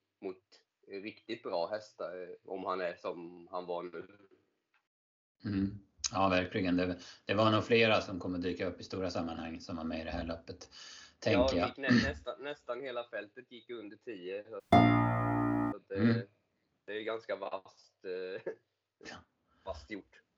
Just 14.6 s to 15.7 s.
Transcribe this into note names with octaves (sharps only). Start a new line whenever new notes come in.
A#1 F5